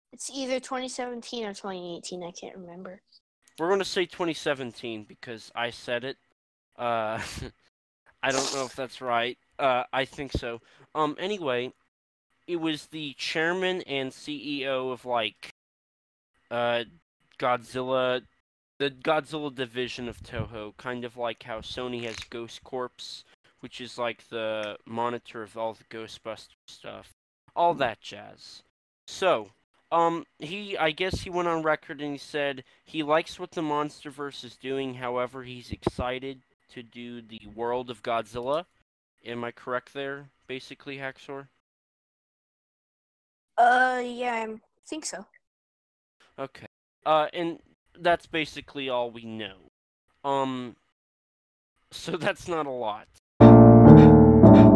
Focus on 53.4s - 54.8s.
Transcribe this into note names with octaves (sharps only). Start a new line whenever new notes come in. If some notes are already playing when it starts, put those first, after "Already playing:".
Already playing: A#1 A#2 A3
D#2 D#3 A3
A#1 A2 G3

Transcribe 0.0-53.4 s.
It's either 2017 or 2018. I can't remember. We're going to say 2017 because I said it. Uh, I don't know if that's right. Uh, I think so. Um, anyway, it was the chairman and CEO of like, uh, Godzilla, the Godzilla division of Toho, kind of like how Sony has Ghost Corps, which is like the monitor of all the Ghostbuster stuff, all that jazz. So, um, he, I guess he went on record and he said he likes what the MonsterVerse is doing. However, he's excited to do the world of Godzilla. Am I correct there, basically, Haxor? Uh, yeah, I think so. Okay. Uh, and that's basically all we know. Um, so that's not a lot.